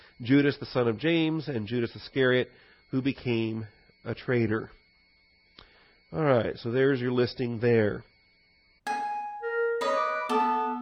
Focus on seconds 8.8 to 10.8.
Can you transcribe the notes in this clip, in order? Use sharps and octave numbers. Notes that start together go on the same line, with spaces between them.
G#5
A#4
B4 C#5 D#5
D6
B3 A4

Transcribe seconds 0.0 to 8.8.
Judas the son of James, and Judas Iscariot, who became a traitor. Alright, so there's your listing there.